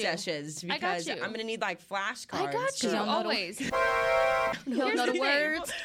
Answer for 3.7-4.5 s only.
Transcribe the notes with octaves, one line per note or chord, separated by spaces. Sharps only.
A#4 C5 C#5 E5 G5 C6